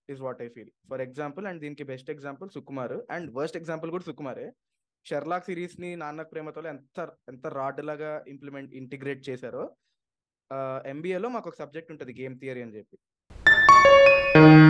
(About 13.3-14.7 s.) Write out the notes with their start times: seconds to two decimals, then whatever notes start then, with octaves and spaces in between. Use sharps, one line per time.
13.47 A6
13.69 C#6
13.85 C#5
14.06 D#7
14.35 D#3